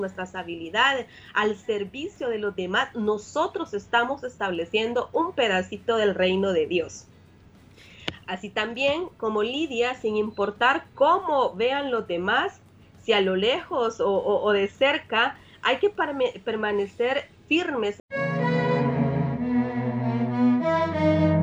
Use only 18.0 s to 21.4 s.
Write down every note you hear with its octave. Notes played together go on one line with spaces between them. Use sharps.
E2 C#3 E3 A#3 C#5
B4
B2 A#3 B3
A#3
B3
F#2 E3 G#3 E4
D#4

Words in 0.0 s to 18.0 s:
nuestras habilidades al servicio de los demás, nosotros estamos estableciendo un pedacito del reino de Dios. Así también como Lidia, sin importar cómo vean los demás, si a lo lejos o, de cerca, hay que permanecer firmes